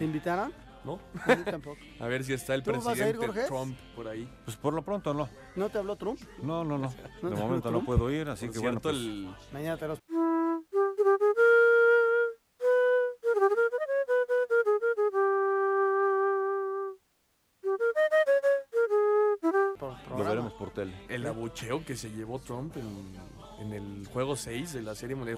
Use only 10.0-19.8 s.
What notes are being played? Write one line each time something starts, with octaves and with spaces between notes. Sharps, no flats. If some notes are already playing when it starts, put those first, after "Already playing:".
E4
G4
G#4
G4
G#4
A#4
B4
A#4
G#4
G4
G#4
A#4
B4
D#5
C#5
B4
B4
A#4
G#4
A#4
G#4
G4
G4
A#4
D#5
D#5
C#5
C#5
A#4
G#4
E4
G4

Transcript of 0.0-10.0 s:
¿Te invitaron? ¿No? Tampoco. A ver si está el ¿Tú ir, presidente? Trump por ahí. Pues por lo pronto no. ¿No te habló Trump? No, no, no. ¿No De te momento no puedo ir, así Por que bueno, pues el, Mañana tenemos